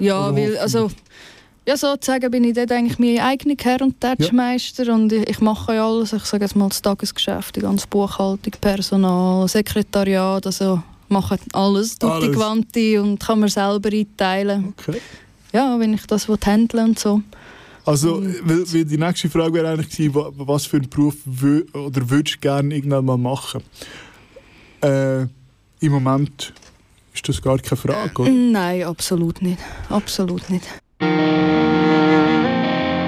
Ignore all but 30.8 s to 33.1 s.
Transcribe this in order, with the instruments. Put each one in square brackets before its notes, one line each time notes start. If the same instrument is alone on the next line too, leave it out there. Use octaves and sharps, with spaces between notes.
[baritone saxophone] D#3 [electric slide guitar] F3
[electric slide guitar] D#4
F2
A#3
F3
D#4
F2
A#3
[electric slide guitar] F3 [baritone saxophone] C4
[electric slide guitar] D#4
F2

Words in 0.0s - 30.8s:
Ja, weil, also, ja, sozusagen bin ich dort eigentlich mein eigener Herr und Touchmeister und ich, ich mache ja alles, ich sage jetzt mal das Tagesgeschäft, die ganze Buchhaltung, Personal, Sekretariat, also mache alles, Alles. quanti und kann mir selber einteilen. Okay. Ja, wenn ich das handeln und so. Also, weil, weil die nächste Frage wäre eigentlich gewesen, wa- was für einen Beruf wö oder würdest du gerne irgendwann mal machen? Äh, Im Moment ist das gar keine Frage, oder? Nein, absolut nicht. Absolut nicht.